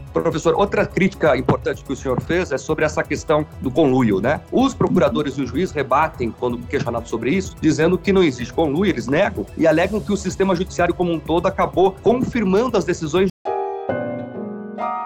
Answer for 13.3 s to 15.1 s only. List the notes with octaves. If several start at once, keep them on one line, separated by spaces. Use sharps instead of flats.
G4 A#4 D#5 E5 F#5 G#5
A1 B2 F#4 C5 D5 F#6
F#3 G#3 A#3
D#5 F5 F#5 A#5 D6 D#6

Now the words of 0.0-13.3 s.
Professor, outra crítica importante que o senhor fez é sobre essa questão do conluio, né? Os procuradores e o juiz rebatem, quando questionados sobre isso, dizendo que não existe conluio, eles negam e alegam que o sistema judiciário como um todo acabou confirmando as decisões